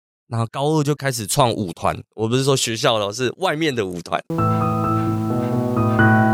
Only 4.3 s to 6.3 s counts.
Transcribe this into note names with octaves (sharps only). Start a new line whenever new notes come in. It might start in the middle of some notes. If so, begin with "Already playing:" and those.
Already playing: E3
A2 E6
E3 D#6
A2 E6
A2
B2
B2
A2 D#6
A2 F#6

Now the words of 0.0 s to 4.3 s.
然后高二就开始创舞团。我不是说学校的，是外面的舞团。